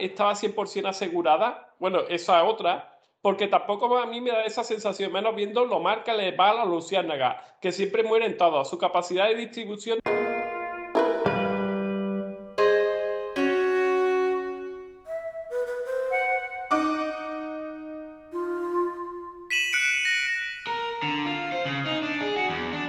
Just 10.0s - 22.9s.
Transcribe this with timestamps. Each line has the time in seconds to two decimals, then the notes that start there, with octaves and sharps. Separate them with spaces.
10.06 G#3 A#3 B3 F4
10.95 E4 A#4 B4
11.26 G3 B4 F5
12.58 G#4 C5 D#5
13.36 C#4 F#4 C#5
15.07 E5
15.50 B4
15.66 B4
15.85 C5
16.11 F#5
16.71 D#4 F#5 D6
18.33 F4
19.50 B6 D#7 E7 F#7
19.73 F#6 C#7 D7
20.05 A#6
20.67 A#4
21.02 D3
21.26 F4
21.52 C5
21.65 C#3
21.86 D#4
22.02 D4
22.21 G#4
22.36 F#4
22.49 E2
22.73 D4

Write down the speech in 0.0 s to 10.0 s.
estaba 100% asegurada. Bueno, esa es otra porque tampoco a mí me da esa sensación, menos viendo lo mal que le va a la que siempre mueren todos. Su capacidad de distribución